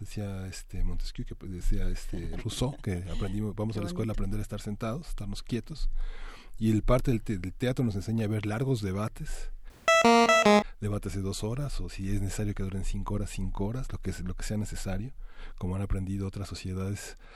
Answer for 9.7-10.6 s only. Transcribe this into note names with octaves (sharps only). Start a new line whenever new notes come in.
E5
A#3
E5
G#3